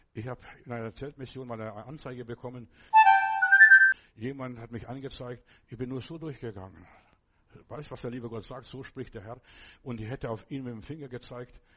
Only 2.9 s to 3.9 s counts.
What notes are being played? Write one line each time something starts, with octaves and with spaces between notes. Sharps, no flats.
A5
G5
F#6
G6
A6
G6